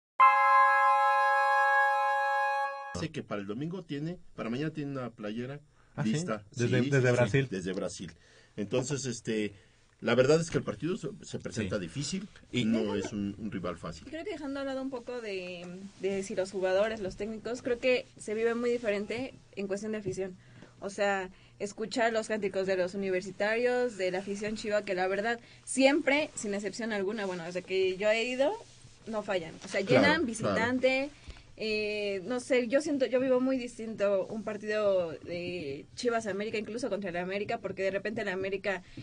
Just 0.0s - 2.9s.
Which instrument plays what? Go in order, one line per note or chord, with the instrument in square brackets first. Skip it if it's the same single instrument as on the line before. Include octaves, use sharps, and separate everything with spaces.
[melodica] C#5 G#5 [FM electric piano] C6 E6